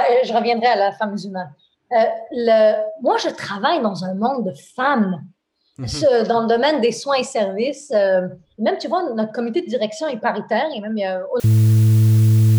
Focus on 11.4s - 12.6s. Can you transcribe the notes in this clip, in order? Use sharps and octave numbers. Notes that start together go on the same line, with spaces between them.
A2